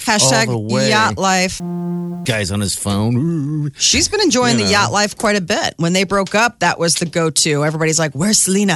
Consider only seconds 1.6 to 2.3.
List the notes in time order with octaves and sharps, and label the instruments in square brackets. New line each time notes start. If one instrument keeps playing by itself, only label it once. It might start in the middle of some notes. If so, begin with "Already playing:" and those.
Already playing: [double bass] F3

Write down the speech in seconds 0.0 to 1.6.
Hashtag all the way. yacht life.